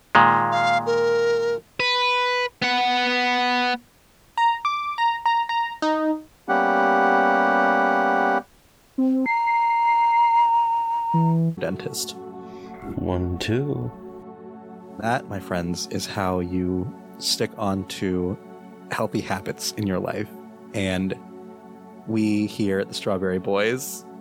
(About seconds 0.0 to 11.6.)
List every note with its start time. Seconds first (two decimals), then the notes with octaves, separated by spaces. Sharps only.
0.15 A#2 D#3 G#3
0.52 F5
0.86 A#4
1.80 B4
2.62 B3 F#5
4.38 A#5
4.65 D6
4.98 A#5
5.26 A#5
5.49 A#5
5.82 D#4
6.48 G3 A#3 B3 C#4 G4 F#5
8.98 C4
9.26 A#5 C7
11.14 E3